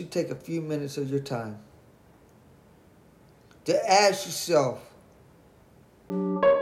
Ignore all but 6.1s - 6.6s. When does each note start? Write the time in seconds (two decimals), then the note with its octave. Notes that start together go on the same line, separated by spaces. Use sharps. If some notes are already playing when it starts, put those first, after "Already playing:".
Already playing: F#3 D4 G4
6.43 C#5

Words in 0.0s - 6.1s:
to take a few minutes of your time to ask yourself,